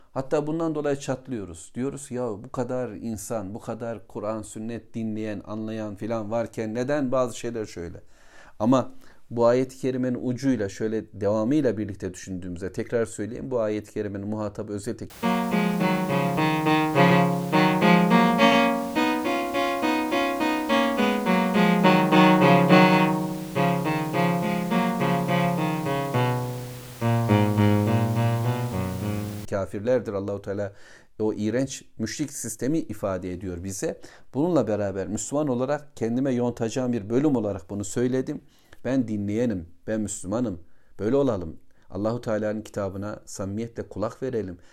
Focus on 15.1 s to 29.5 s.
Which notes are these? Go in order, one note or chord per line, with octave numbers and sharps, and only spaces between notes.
F#3 A#3
F3 G#3
D#3 F#3
C#3 F3
D#3
D#3
C#3 F3
D#3 F#3
F3 G#3
F#3 A#3
A#3 C#4
B3 D#4
C#4 F4
C#4 F4
B3 D#4
C#4 F4
B3 D#4
A#3 C#4
G#3 B3
F#3 A#3
F3 G#3
D#3 F#3
D#3 F#3
C#3 F3
D#3 F#3
C#3 F3
D#3
C#3 F3
F3 G#3
F#3 A#3
C#3 F3
C#3 F3
D#3
C#3
B2
A#2
G#2
G#2
A#2
A#2
B2
F#2
G#2